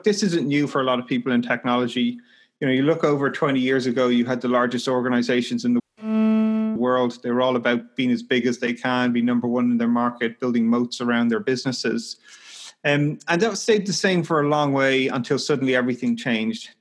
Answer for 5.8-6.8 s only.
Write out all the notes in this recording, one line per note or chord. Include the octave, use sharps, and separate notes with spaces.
A3